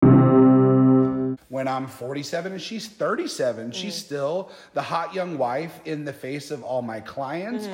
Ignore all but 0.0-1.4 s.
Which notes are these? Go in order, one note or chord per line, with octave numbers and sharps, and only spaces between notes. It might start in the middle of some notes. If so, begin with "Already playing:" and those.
C3 G3